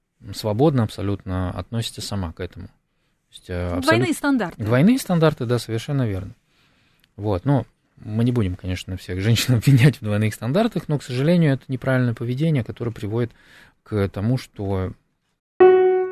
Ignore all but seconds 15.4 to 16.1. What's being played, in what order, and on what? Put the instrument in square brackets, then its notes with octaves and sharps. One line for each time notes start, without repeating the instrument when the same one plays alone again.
[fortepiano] F#4